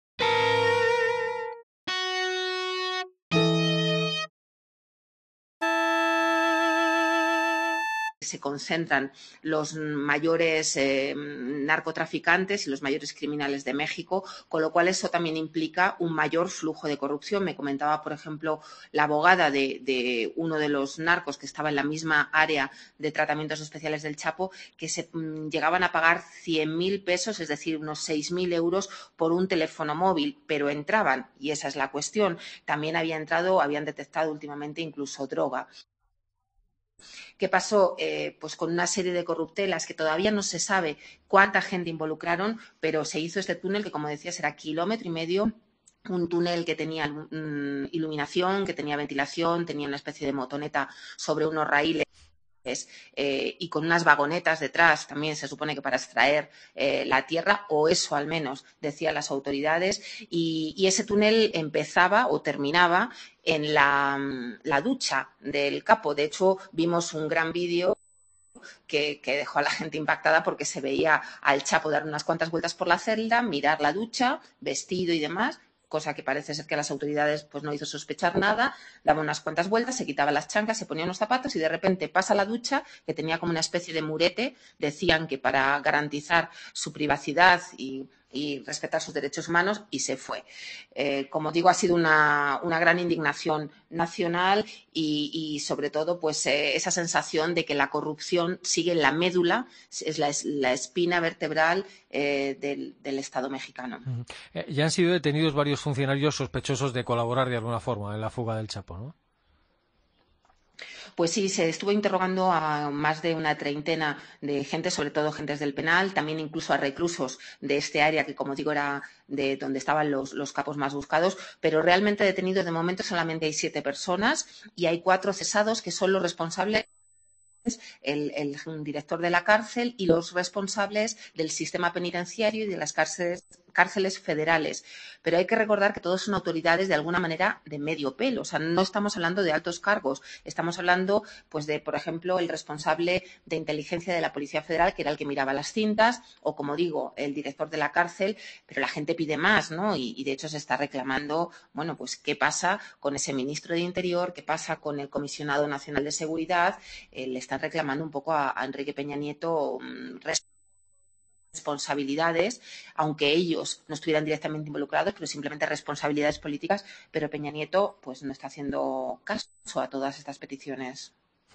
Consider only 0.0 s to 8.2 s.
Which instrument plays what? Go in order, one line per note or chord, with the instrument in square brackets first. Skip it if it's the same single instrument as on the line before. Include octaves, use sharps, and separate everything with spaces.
[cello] A#4 [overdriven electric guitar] B4 A5
[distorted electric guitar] F#4
[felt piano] E3 A4 [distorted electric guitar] D#5
[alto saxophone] E4 [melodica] A5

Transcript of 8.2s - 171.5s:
se concentran los mayores eh, narcotraficantes y los mayores criminales de México, con lo cual eso también implica un mayor flujo de corrupción. Me comentaba, por ejemplo, la abogada de, uno de los narcos que estaba en la misma área de tratamientos especiales del Chapo, que se mm, llegaban a pagar 100.000 pesos, es decir, unos 6.000 euros por un teléfono móvil, pero entraban, y esa es la cuestión. También había entrado, habían detectado últimamente incluso droga. ¿Qué pasó? Eh, pues con una serie de corruptelas que todavía no se sabe cuánta gente involucraron, pero se hizo este túnel que, como decías, era kilómetro y medio un túnel que tenía mm, iluminación, que tenía ventilación, tenía una especie de motoneta sobre unos raíles eh, y con unas vagonetas detrás, también se supone que para extraer eh, la tierra, o eso al menos decían las autoridades, y, ese túnel empezaba o terminaba en la, la, ducha del capo. De hecho, vimos un gran vídeo. Que, dejó a la gente impactada porque se veía al Chapo dar unas cuantas vueltas por la celda, mirar la ducha, vestido y demás, cosa que parece ser que las autoridades pues no hizo sospechar nada, daba unas cuantas vueltas, se quitaba las chancas, se ponía unos zapatos y de repente pasa la ducha, que tenía como una especie de murete, decían que para garantizar su privacidad y y respetar sus derechos humanos y se fue. Eh, como digo, ha sido una, una gran indignación nacional y, y sobre todo pues eh, esa sensación de que la corrupción sigue en la médula, es la, la espina vertebral eh, del, Estado mexicano. Ya han sido detenidos varios funcionarios sospechosos de colaborar de alguna forma en la fuga del Chapo, ¿no? Pues sí, se estuvo interrogando a más de una treintena de gente, sobre todo gentes del penal, también incluso a reclusos de este área que, como digo, era de donde estaban los, capos más buscados, pero realmente detenidos de momento solamente hay siete personas y hay cuatro cesados que son los responsables el, director de la cárcel y los responsables del sistema penitenciario y de las cárceles, cárceles federales. Pero hay que recordar que todos son autoridades de alguna manera de medio pelo. O sea, no estamos hablando de altos cargos. Estamos hablando, pues, de, por ejemplo, el responsable de inteligencia de la Policía Federal, que era el que miraba las cintas, o, como digo, el director de la cárcel. Pero la gente pide más, ¿no? Y, de hecho se está reclamando, bueno, pues, ¿qué pasa con ese ministro de Interior? ¿Qué pasa con el comisionado nacional de seguridad? Eh, le están reclamando un poco a, Enrique Peña Nieto um, responsabilidades, aunque ellos no estuvieran directamente involucrados, pero simplemente responsabilidades políticas, pero Peña Nieto pues no está haciendo caso a todas estas peticiones.